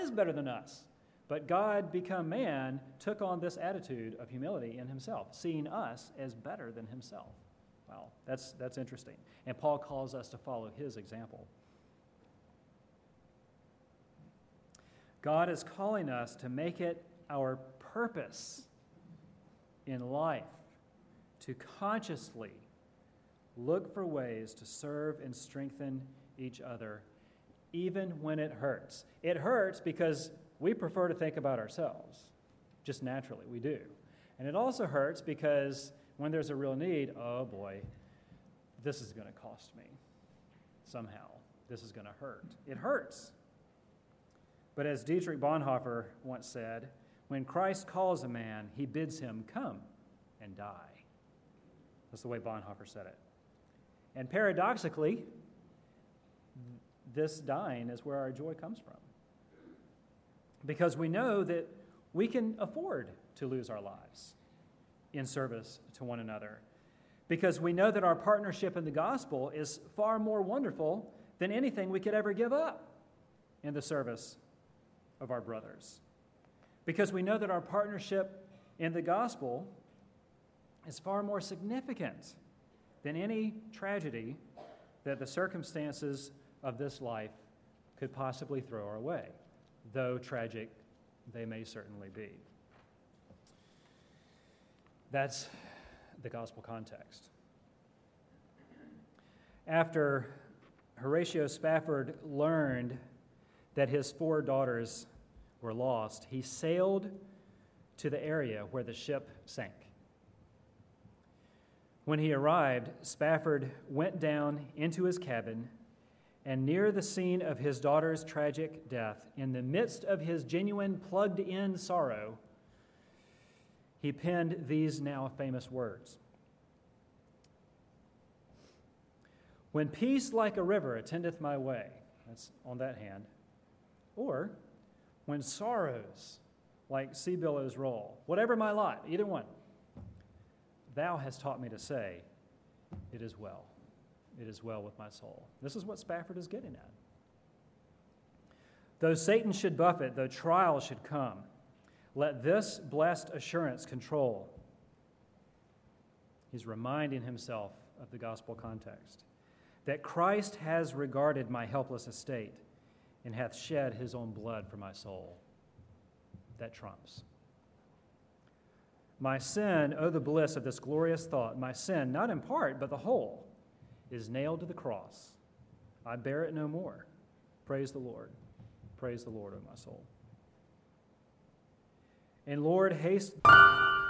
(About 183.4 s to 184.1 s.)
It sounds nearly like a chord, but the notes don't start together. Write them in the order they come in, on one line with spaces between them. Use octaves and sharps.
D6 F6 F#6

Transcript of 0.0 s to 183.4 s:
is better than us. But God become man took on this attitude of humility in himself, seeing us as better than himself. Wow, that's that's interesting. And Paul calls us to follow his example. God is calling us to make it our purpose in life to consciously look for ways to serve and strengthen each other, even when it hurts. It hurts because we prefer to think about ourselves, just naturally, we do. And it also hurts because when there's a real need, oh boy, this is going to cost me somehow. This is going to hurt. It hurts. But as Dietrich Bonhoeffer once said, when Christ calls a man, he bids him come and die. That's the way Bonhoeffer said it. And paradoxically, this dying is where our joy comes from. Because we know that we can afford to lose our lives in service to one another. Because we know that our partnership in the gospel is far more wonderful than anything we could ever give up in the service of our brothers. Because we know that our partnership in the gospel is far more significant than any tragedy that the circumstances of this life could possibly throw our way, though tragic they may certainly be. That's the gospel context. After Horatio Spafford learned that his four daughters were lost, he sailed to the area where the ship sank. When he arrived, Spafford went down into his cabin, and near the scene of his daughter's tragic death, in the midst of his genuine plugged in sorrow, he penned these now famous words When peace like a river attendeth my way, that's on that hand, or when sorrows like sea billows roll, whatever my lot, either one, thou hast taught me to say, It is well. It is well with my soul. This is what Spafford is getting at. Though Satan should buffet, though trials should come, let this blessed assurance control. He's reminding himself of the gospel context that Christ has regarded my helpless estate and hath shed his own blood for my soul. That trumps. My sin, oh, the bliss of this glorious thought, my sin, not in part, but the whole, is nailed to the cross. I bear it no more. Praise the Lord. Praise the Lord, O my soul. And Lord, haste